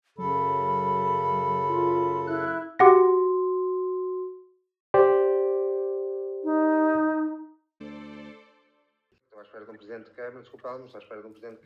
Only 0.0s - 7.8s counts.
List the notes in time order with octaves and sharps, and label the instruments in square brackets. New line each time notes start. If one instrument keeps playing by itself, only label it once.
[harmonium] F#2 C#3 A4 [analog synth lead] F#3 [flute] B5
[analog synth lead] F4
[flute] E4 [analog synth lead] F#6
[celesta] F#4 C6 [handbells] G4 F#5 A#6
[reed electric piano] G4 C5 D5
[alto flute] D#4